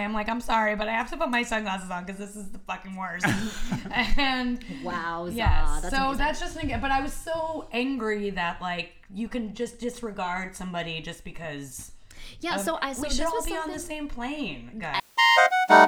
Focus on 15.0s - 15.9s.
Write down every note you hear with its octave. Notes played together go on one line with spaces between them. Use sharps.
A#5 C6
C5 D#5 F5 F#5
F#5
G3 A3 D#4 F#5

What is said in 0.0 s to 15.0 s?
I'm like, I'm sorry, but I have to put my sunglasses on because this is the fucking worst. and Wow, yeah, that's so amazing. that's just an, but I was so angry that like you can just disregard somebody just because. Yeah. of- So I so we this should all was be on the same plane, guys.